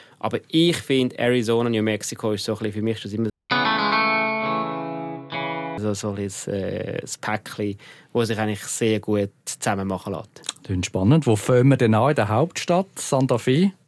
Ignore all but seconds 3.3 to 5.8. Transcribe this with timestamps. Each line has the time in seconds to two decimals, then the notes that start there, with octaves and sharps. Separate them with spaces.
3.51 C#3 E3 B3
3.65 A3
3.79 G#3
3.92 A3
4.42 C#3 E3
5.32 C#3 E3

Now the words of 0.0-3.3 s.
Aber ich finde, Arizona, New Mexico ist so ein bisschen, für mich ist das immer